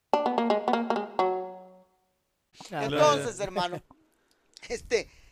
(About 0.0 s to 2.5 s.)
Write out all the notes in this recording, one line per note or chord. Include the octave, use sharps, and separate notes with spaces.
D4
B3
A#3
G#3
B3
A#3
A#3
G#3
F#3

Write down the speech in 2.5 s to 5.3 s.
Entonces, hermano, este,